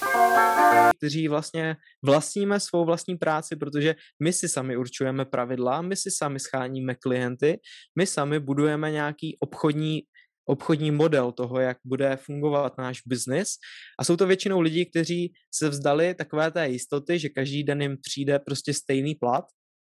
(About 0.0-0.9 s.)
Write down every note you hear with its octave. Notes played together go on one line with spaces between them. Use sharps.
G4 C5
A#3 F#4
A4 C#5 G5 G#5
D4 F4 G4
A#2 F5 A5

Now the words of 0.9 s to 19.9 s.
kteří vlastně vlastníme svou vlastní práci, protože my si sami určujeme pravidla, my si sami scháníme klienty, my sami budujeme nějaký obchodní obchodní model toho, jak bude fungovat náš biznis. A jsou to většinou lidi, kteří se vzdali takové té jistoty, že každý den jim přijde prostě stejný plat.